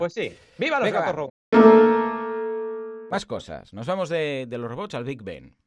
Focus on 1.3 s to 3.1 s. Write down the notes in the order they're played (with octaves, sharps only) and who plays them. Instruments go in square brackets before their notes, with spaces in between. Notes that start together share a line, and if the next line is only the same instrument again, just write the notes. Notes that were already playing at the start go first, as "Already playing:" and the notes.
[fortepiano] A3 A#3 A4